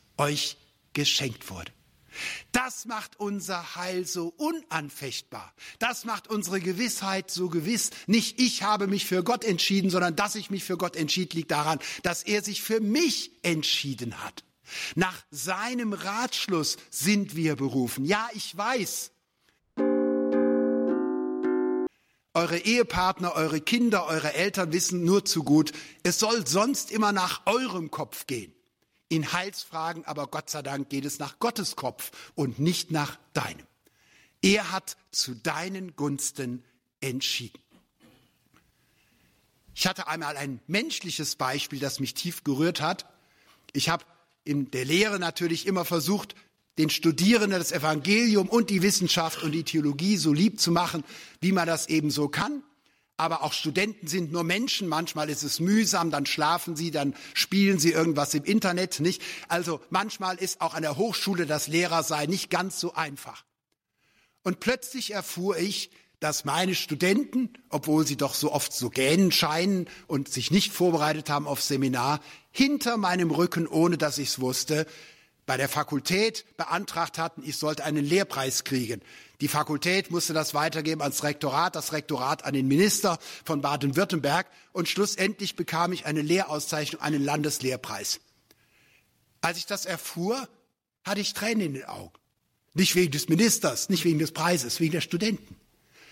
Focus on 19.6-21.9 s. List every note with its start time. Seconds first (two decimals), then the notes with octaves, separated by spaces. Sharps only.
19.77 A#3 D4 G4 C5
20.32 A#3 D4 G4 C5
20.88 C4 D#4 F#4
21.43 C4 D#4 F#4